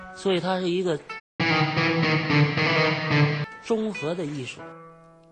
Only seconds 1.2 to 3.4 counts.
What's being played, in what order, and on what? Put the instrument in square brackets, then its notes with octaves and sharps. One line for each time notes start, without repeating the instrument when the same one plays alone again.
[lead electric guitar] E3
D#3
E3
D#3
D3
D#3
E3
D#3
D3